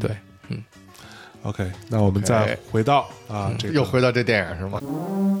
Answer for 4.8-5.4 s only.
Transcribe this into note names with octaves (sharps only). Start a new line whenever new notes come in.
C#3
D#3
F3
G3